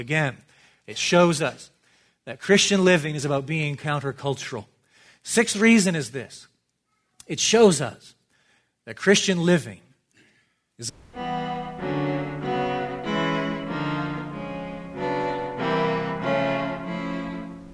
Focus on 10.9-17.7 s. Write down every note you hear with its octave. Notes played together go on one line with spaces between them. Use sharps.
E3 G3 B3
D3 F#3 A#3 C#4
C#3 F#3 B3
E3 G#3 C#4 E4
D3 F3 A#3 D#4
F3 G#3 C#4
C#3 F#3 B3 D4
C3 E3 G3 A#3
C#3 F3 A3 C#4
F3 A3 C#4 E4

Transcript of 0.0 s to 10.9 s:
again, it shows us that Christian living is about being countercultural. Sixth reason is this it shows us that Christian living is